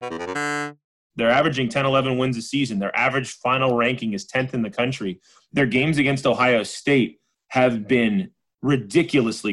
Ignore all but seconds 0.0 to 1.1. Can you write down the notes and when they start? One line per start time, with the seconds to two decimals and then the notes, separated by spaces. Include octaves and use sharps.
0.02 B2
0.10 E2
0.18 F2
0.27 F#2
0.35 D3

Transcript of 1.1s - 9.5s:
They're averaging 10, 11 wins a season. Their average final ranking is 10th in the country. Their games against Ohio State have been ridiculously